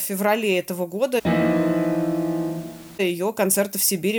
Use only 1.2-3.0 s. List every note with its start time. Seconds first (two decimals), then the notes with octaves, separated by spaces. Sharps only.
1.25 E3 F3 A#3 D#4